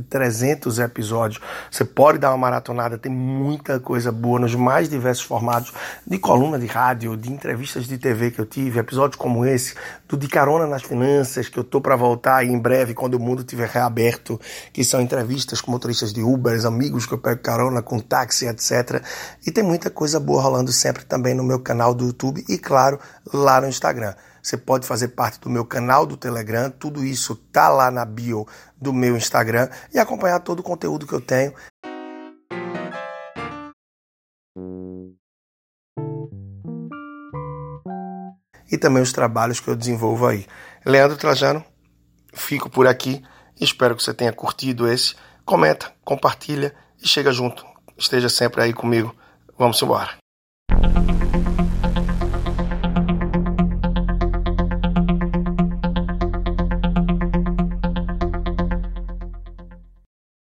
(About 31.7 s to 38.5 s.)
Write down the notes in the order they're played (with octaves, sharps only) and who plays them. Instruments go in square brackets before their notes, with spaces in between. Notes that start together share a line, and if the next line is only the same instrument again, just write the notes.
[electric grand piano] C4 D#4 F#4
A#2 F3 F#3 F4 G4 B6
E3 F#3 A#3 B3 F4 D#5
C5 D5 E5 G#5 E6 G#6
E2 A#2 D3 A#3 F5 D6
D4
[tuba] F#2
[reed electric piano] B2 D3 E4 A4
G2
E3 A#3
D4 D6 F6
C#2 D3 B4 B5 C6 D6
F#3 F5 G5